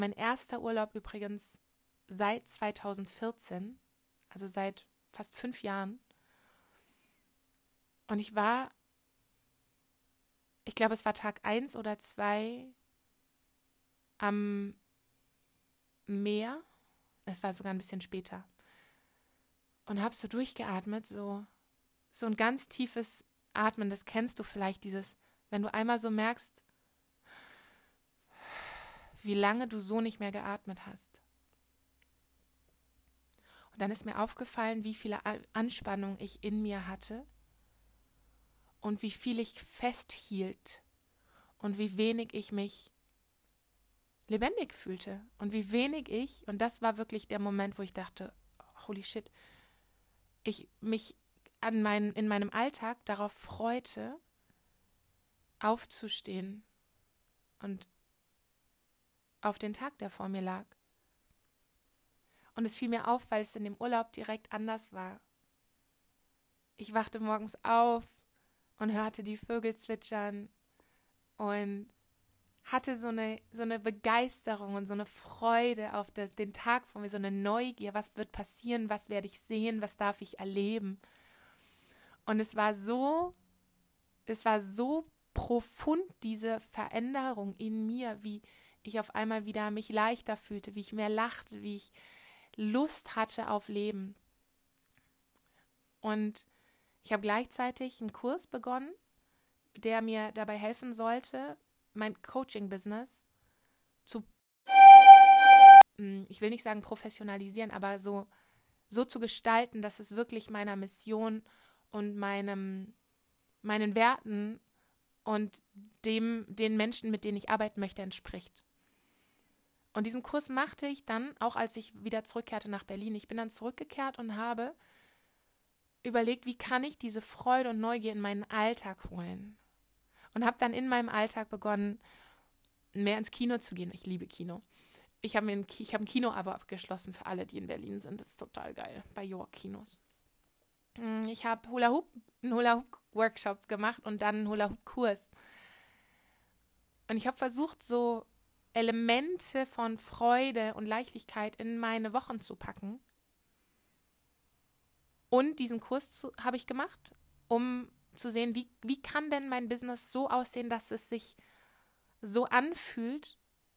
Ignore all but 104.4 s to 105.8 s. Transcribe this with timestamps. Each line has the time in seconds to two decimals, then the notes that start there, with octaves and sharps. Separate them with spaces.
104.71 G5
105.39 G5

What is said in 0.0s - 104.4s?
mein erster Urlaub übrigens seit 2014, also seit fast fünf Jahren. Und ich war, ich glaube, es war Tag eins oder zwei am Meer. Es war sogar ein bisschen später. Und habe so durchgeatmet, so, so ein ganz tiefes Atmen. Das kennst du vielleicht, dieses, wenn du einmal so merkst, wie lange du so nicht mehr geatmet hast. Und dann ist mir aufgefallen, wie viele Anspannung ich in mir hatte und wie viel ich festhielt und wie wenig ich mich lebendig fühlte und wie wenig ich, und das war wirklich der Moment, wo ich dachte, holy shit, ich mich an mein, in meinem Alltag darauf freute, aufzustehen und auf den Tag, der vor mir lag. Und es fiel mir auf, weil es in dem Urlaub direkt anders war. Ich wachte morgens auf und hörte die Vögel zwitschern und hatte so eine, so eine Begeisterung und so eine Freude auf den Tag vor mir, so eine Neugier, was wird passieren, was werde ich sehen, was darf ich erleben. Und es war so, es war so profund, diese Veränderung in mir, wie ich auf einmal wieder mich leichter fühlte, wie ich mehr lachte, wie ich Lust hatte auf Leben. Und ich habe gleichzeitig einen Kurs begonnen, der mir dabei helfen sollte, mein Coaching-Business zu,